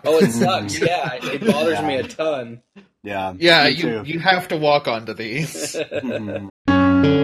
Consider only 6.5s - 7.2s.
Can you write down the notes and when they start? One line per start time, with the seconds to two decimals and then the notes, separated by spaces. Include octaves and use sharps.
6.67 F#2 C#4
7.03 D3